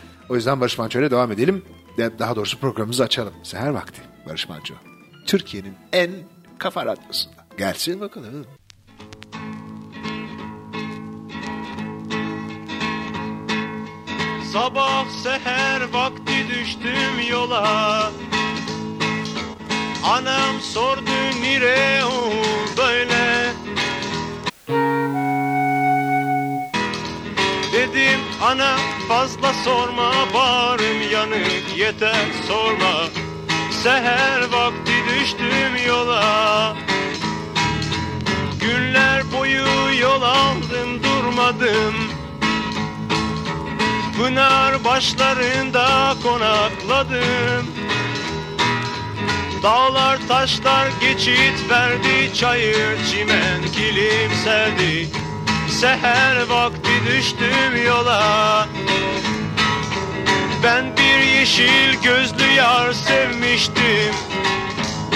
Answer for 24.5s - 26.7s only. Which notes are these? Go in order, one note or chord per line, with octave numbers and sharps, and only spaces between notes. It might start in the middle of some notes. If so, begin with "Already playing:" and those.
C#3 A#4
F#5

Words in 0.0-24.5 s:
O yüzden Barış Manço ile devam edelim. De- Daha doğrusu programımızı açalım. Seher vakti Barış Manço. Türkiye'nin en kafa radyosunda. Gelsin bakalım. Sabah seher vakti düştüm yola Anam sordu nire o böyle